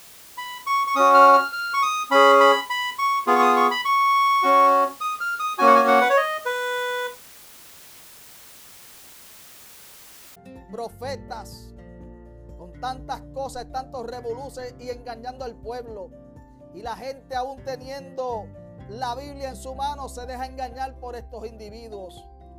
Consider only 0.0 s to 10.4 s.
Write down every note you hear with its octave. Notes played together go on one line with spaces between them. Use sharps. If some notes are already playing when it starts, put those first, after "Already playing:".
B5
C#6
C#6
C#4 F#4 D#6
F6
F6
F6
C#6
D#6
C#4 G#4 B5
B5
B5
C#6
B3 F4 G#4
C#6
D#6
C#6
B5
C#6
C#4 F#4
D#6
F6
D#6
A#3 C#4 F#4 G#5
F#5
G#5
F#5
B4
C#5
D#5
B4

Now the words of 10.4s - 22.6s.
profetas, con tantas cosas, tantos revoluces y engañando al pueblo. Y la gente aún teniendo la Biblia en su mano se deja engañar por estos individuos.